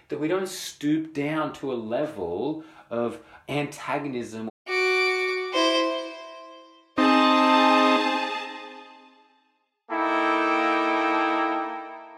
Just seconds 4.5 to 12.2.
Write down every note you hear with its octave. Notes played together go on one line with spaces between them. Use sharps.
F#4 D6
E4 C5
C4 D#4 G#4 A5
A#3 D#4 E4 A4 G5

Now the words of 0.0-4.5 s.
that we don't stoop down to a level of antagonism